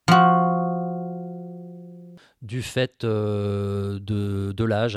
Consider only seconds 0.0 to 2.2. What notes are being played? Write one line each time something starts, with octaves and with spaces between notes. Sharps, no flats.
F3 F#4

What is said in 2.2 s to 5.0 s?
du fait euh, de, l'âge.